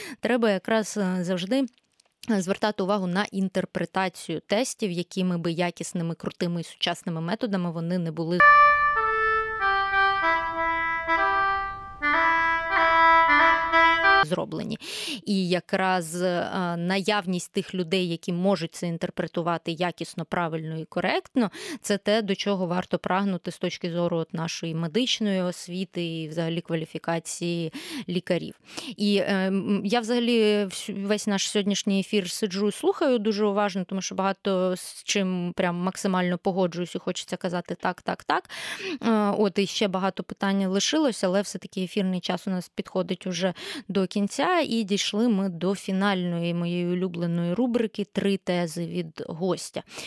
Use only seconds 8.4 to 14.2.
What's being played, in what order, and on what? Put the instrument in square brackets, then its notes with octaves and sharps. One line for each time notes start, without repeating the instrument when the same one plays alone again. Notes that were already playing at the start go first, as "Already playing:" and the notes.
Already playing: [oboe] D5
A4
G4
G4
E4
E4
E4
G4
D4
E4
G4
E4
D4
E4
E4
G4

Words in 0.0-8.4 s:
треба якраз е, завжди. Звертати увагу на інтерпретацію тестів, якими би якісними, крутими і сучасними методами вони не були